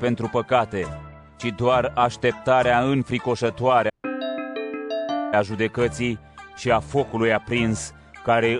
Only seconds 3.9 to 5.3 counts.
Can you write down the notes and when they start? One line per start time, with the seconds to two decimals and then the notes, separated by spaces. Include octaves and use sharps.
4.04 C4 D4
4.21 E5
4.38 D4
4.56 A4
4.74 D4
4.90 E5
5.09 D4 F5